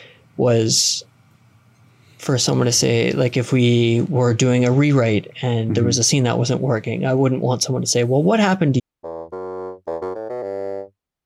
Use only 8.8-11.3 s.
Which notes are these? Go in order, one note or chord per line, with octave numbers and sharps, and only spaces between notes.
E2
F#2
E2
F#2
A2
B2
G2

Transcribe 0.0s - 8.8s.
was for someone to say, like, if we were doing a rewrite and there was mm-hmm. a scene that wasn't working, I wouldn't want someone to say, well, what happened to